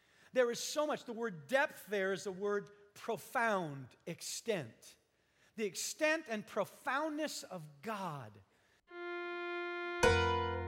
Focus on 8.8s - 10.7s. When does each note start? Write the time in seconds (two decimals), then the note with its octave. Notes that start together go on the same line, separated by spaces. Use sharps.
8.92 F4
10.03 F2 A3 A#4 B4 F#5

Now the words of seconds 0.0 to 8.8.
There is so much. The word depth there is the word profound, extent. The extent and profoundness of God.